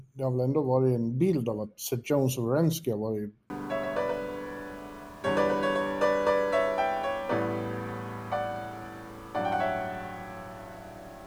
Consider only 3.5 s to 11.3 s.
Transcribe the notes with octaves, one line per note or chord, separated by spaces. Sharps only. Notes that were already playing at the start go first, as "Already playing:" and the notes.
Already playing: E1 D2 D3 G3 B3 B4
C#5 E5
C#5 E5
B4 D5
B4
E2 D3 G3 C#5
B4 D5
B4
C#5
C#5
B4 D5
B4 D5
C#5 E5
E5 G5
C#5
A1 A2 G3 B3 B4 D5
D5 F#5
A1 G2 F#3 D5 F#5
G5
F#5
C#5 E5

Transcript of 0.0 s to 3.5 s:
det har väl ändå varit en bild av att Seth Jones och Wrenski har varit